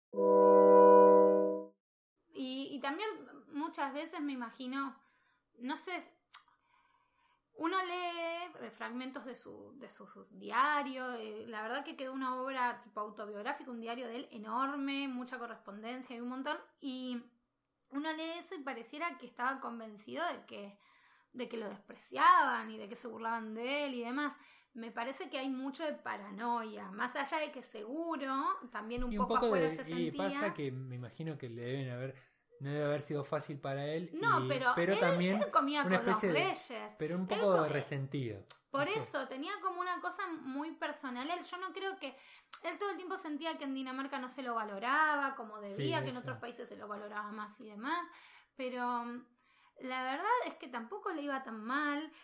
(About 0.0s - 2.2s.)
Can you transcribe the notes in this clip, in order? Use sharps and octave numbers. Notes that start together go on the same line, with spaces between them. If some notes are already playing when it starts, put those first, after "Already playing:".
G3 D#4 B4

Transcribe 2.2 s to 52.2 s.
Y, y también muchas veces me imagino, no sé, uno lee eh, fragmentos de su, de su, sus diarios, eh, la verdad que quedó una obra tipo autobiográfica, un diario de él enorme, mucha correspondencia y un montón, y uno lee eso y pareciera que estaba convencido de que, de que lo despreciaban y de que se burlaban de él y demás. Me parece que hay mucho de paranoia, más allá de que seguro, también un, y poco, afuera de, se y sentía. pasa que me imagino que le deben haber, no debe haber sido fácil para él. No, y- pero, él, también él comía una con los de- reyes. pero un poco come- resentido. Por eso, tenía como una cosa muy personal. Él, yo no creo que. Él todo el tiempo sentía que en Dinamarca no se lo valoraba como debía, Sí, que en otros países se lo valoraba más y demás. Pero mm, la verdad es que tampoco le iba tan mal.